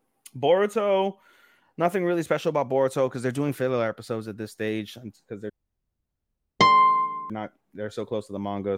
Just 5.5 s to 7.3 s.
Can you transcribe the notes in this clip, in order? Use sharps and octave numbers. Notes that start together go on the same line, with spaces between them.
C6